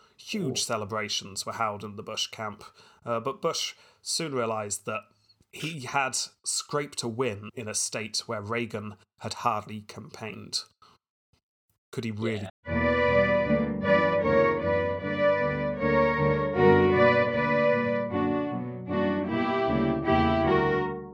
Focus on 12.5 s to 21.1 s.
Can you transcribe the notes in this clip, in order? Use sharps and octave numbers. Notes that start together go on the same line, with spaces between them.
E2 B2 A#3 B4 D5
E2 B2 G3 B3
D2 D3 G3 A#3
F#2 E3 G3 A#3 B4 D5
D2 C#3 E3 B3 A#4 C#5
F#2 E3 B3 B4 D5
G2 D3 A#3 B4 D5
D2 D3 G3 B3
D2 D3 A#3 A#4 C#5
D2 D3 G3
F#2 D3 G3 B3 F#4 A#4
B2 A#3 B4 D5
D2 D3 A#3 B4 D5
A#2 G3 A#3
F#2 D3 A#3 D4 F#4
B2 F#3 B3
F#2 E3 G3 A#3 D4 F#4
B2 A#3 E4 G4
D2 C#3 G3 A#3
E2 C#3 E3 A#3 E4 G4
D2 D3 G3 F#4 A#4